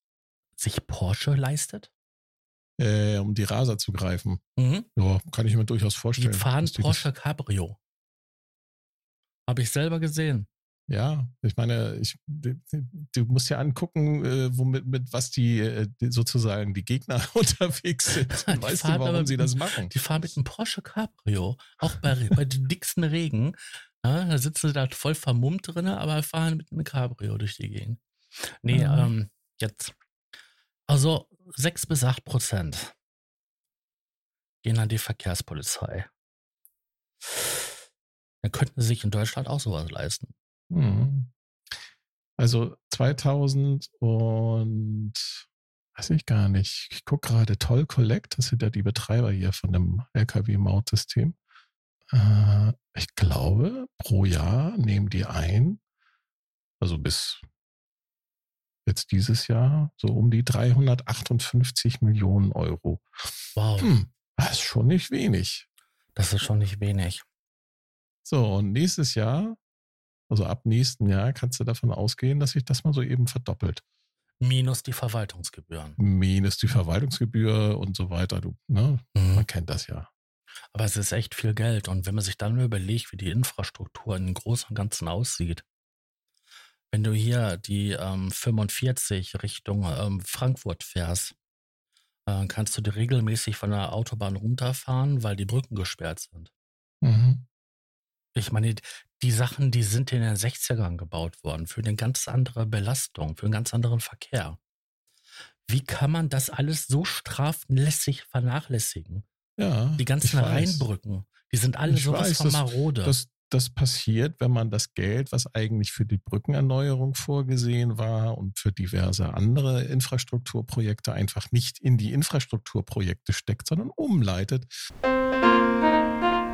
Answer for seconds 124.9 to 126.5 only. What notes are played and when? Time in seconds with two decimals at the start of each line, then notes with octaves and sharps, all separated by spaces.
125.04 C4
125.32 C4
125.42 A#3 F4
125.82 D#4
126.22 F4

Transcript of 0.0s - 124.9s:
sich Porsche leistet? Äh, um die Raser zu greifen. Mhm. Ja, kann ich mir durchaus vorstellen. Die fahren Porsche Cabrio. Habe ich selber gesehen. Ja, ich meine, ich, du musst ja angucken, äh, womit, mit was die, äh, sozusagen die Gegner unterwegs sind. Die weißt du, warum mit, sie das machen? Die fahren mit einem Porsche Cabrio, auch bei, bei den dicksten Regen. Ja, da sitzen sie da voll vermummt drin, aber fahren mit einem Cabrio durch die Gegend. Nee, mhm. ähm, jetzt. Also sechs bis acht Prozent gehen an die Verkehrspolizei. Dann könnten sie sich in Deutschland auch sowas leisten. Mhm. Also 2000 und weiß ich gar nicht. Ich gucke gerade Toll Collect, das sind ja die Betreiber hier von dem LKW-Mautsystem. Äh, ich glaube, pro Jahr nehmen die ein Also bis jetzt dieses Jahr so um die 358 Millionen Euro. Wow. Hm, das ist schon nicht wenig. Das ist schon nicht wenig. So, und nächstes Jahr, also ab nächsten Jahr, kannst du davon ausgehen, dass sich das mal so eben verdoppelt. Minus die Verwaltungsgebühren. Minus die Verwaltungsgebühr und so weiter. Du, ne? Mhm. Man kennt das ja. Aber es ist echt viel Geld. Und wenn man sich dann überlegt, wie die Infrastruktur im Großen und Ganzen aussieht, wenn du hier die ähm, 45 Richtung ähm, Frankfurt fährst, äh, kannst du dir regelmäßig von der Autobahn runterfahren, weil die Brücken gesperrt sind. Mhm. Ich meine, die Sachen, die sind in den 60ern gebaut worden, für eine ganz andere Belastung, für einen ganz anderen Verkehr. Wie kann man das alles so straflässig vernachlässigen? Ja. Die ganzen. Rheinbrücken, die sind alle Ich sowas weiß, von marode. Das, das passiert, wenn man das Geld, was eigentlich für die Brückenerneuerung vorgesehen war und für diverse andere Infrastrukturprojekte einfach nicht in die Infrastrukturprojekte steckt, sondern umleitet,